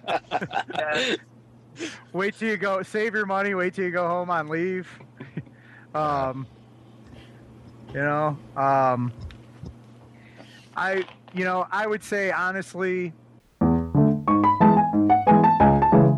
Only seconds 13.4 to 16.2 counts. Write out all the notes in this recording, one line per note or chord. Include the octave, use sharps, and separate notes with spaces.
E2
D3 A3
G#2 C#6
B5
E3 G#3 B3 A5
G#5
G#2
F#5
E3 G#3 B3 G#5
A5
C#2 G#5
A5
C#3 E3 G#3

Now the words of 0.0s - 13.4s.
Wait till you go. Save your money. Wait till you go home on leave. um, you know, um, I, you know, I would say honestly,